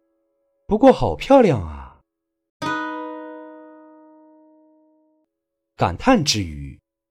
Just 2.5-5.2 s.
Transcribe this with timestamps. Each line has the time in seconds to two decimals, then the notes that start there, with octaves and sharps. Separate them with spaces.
2.62 D#4 B4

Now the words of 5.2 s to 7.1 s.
感叹之余，